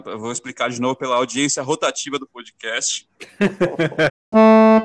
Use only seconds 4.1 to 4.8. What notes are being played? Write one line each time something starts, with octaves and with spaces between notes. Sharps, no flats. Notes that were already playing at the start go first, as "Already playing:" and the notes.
A3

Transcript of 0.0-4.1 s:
eu vou explicar de novo pela audiência rotativa do podcast.